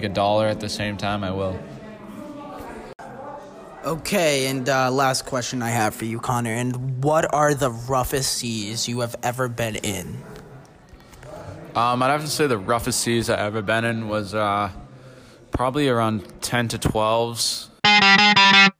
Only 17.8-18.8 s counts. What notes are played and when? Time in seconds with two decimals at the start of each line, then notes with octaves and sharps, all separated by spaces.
17.85 G#3
18.02 G3
18.18 G#3
18.36 G3
18.53 G3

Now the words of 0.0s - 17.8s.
a dollar at the same time, I will. Okay, and uh, last question I have for you, Connor. And what are the roughest seas you have ever been in? Um, I'd have to say the roughest seas I ever been in was uh, probably around ten to twelves.